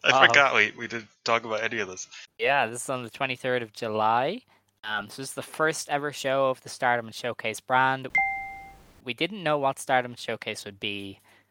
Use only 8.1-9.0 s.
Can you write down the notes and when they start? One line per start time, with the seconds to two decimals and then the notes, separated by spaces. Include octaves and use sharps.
8.15 G5 C7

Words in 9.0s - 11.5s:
We didn't know what Stardom and Showcase would be.